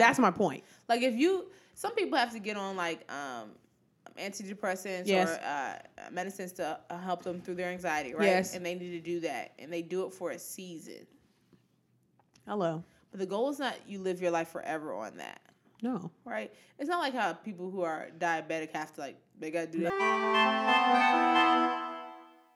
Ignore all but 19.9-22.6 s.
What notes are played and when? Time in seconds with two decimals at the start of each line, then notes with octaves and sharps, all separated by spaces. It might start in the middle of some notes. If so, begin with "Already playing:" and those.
Already playing: G4
19.99 A3 G5 B5
20.22 A3
20.33 A5 C6
20.44 C4
20.67 B3 A5 C6
20.89 B3 G5
21.00 F#5 A5
21.13 E4
21.35 B3 A5 C6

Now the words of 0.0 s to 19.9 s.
That's my point. like if you some people have to get on like um antidepressants Yes. or uh, medicines to uh, help them through their anxiety, right? Yes. And they need to do that, and they do it for a season. Hello. But the goal is not you live your life forever on that, No. right? It's not like how people who are diabetic have to like they gotta do that.